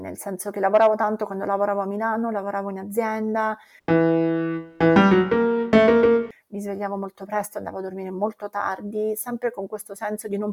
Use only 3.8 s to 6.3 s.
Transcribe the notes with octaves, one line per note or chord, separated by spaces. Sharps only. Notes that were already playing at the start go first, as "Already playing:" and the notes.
E3
E3
G3
F#3
A#3
A3
A#3
A#3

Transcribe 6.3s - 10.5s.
mi svegliavo molto presto, andavo a dormire molto tardi, sempre con questo senso di non